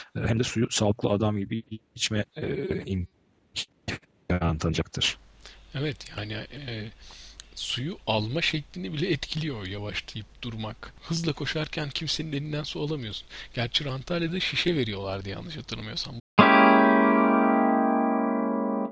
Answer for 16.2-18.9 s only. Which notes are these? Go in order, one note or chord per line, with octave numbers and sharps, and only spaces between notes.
G#3 A#3 C#4 E4 G4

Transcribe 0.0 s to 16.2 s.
hem de suyu sağlıklı adam gibi içme e, imkanı tanıyacaktır. Evet yani e, suyu alma şeklini bile etkiliyor yavaşlayıp durmak. Hızla koşarken kimsenin elinden su alamıyorsun. Gerçi Antalya'da şişe veriyorlardı yanlış hatırlamıyorsam.